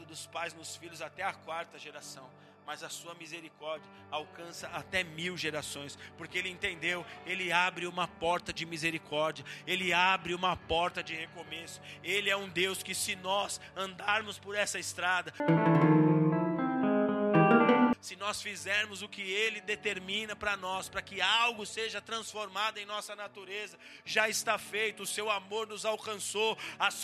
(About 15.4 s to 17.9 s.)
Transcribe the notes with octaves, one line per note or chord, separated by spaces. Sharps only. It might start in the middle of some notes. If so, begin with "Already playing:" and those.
Already playing: D4
E3
A3
E3
D3
D#3 F3
F3
E4
C4
G#3
G#3
E3 G4
A#3
D4
B3